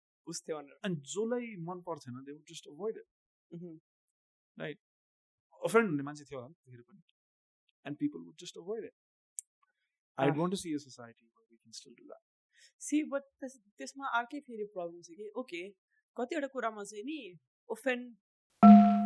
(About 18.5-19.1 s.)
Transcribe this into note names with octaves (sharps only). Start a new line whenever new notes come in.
G#3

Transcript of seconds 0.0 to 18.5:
yeah. कति उस थियो भनेर अनि जसलाई मन पर्थेन they would just avoid it Mhm. Offend हुने मान्छे थियो होला त्यतिखेर पनि and people would just avoid it I. Want to see a society we can still do that see but त्यसमा अर्कै फेरि प्रब्लम छ कि ओके कतिवटा कुरामा चाहिँ नि ओफेन्ड